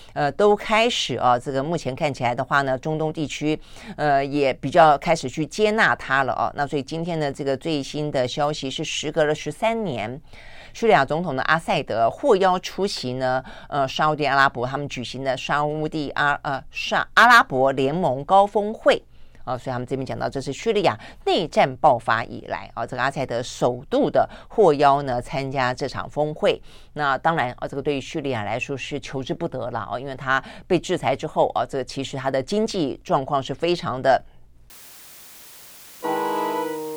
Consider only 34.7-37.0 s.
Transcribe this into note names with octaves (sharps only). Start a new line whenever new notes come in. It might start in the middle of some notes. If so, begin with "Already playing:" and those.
D#3 G#3 E4 B4 A5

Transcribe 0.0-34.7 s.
呃，都开始啊，这个目前看起来的话呢，中东地区呃也比较开始去接纳它了啊。那所以今天的这个最新的消息是，时隔了十三年。叙利亚总统的阿塞德获邀出席呢，呃，沙乌地阿拉伯他们举行的沙乌地阿呃沙阿拉伯联盟高峰会啊，所以他们这边讲到，这是叙利亚内战爆发以来啊，这个阿塞德首度的获邀呢参加这场峰会。那当然啊，这个对于叙利亚来说是求之不得了啊，因为他被制裁之后啊，这个其实他的经济状况是非常的。